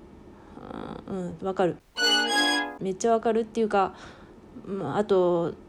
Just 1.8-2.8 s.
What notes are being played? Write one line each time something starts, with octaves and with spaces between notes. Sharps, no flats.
A#3 D4 G#4 F#6
B3 D4 F4 G#4 G#6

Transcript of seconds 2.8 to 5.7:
めっちゃわかるっていうか、まあ、と